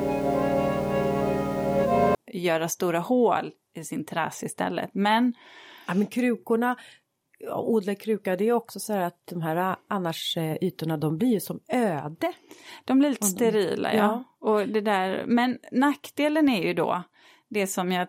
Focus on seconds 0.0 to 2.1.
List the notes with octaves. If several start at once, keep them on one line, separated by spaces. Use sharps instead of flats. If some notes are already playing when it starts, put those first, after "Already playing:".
Already playing: D#2 C#3 G3 C#4
G#5
F5
C5
C#5
C#5
C#5
C#5
D#5
C#5
F2 C#3 G3 A#3 C5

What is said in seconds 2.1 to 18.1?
göra stora hål i sin terrass istället. Men... Ja men krukorna, odla kruka, det är också så här att de här annars eh, ytorna de blir ju som öde. De blir lite sterila ja. ja. Och det där, men nackdelen är ju då det som jag